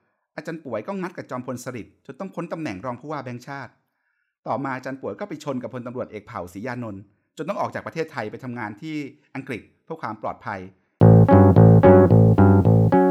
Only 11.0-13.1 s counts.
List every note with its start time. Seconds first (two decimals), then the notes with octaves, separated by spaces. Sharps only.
11.01 A1
11.28 G2 F#3 C#4
11.56 A1
11.83 G2 F#3 C#4
12.11 A1
12.38 G2 F#3 C#4
12.65 A1
12.92 F#3 C#4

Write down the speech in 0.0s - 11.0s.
อาจารย์ป่วยก็งัดกับจอมพลสฤษดิ์จนต้องพ้นตำแหน่งรองผู้ว่าแบงค์ชาติต่อมาอาจารย์ป่วยก็ไปชนกับพลตำรวจเอกเผ่าศรียานนท์จนต้องออกจากประเทศไทยไปทำงานที่อังกฤษเพื่อความปลอดภัย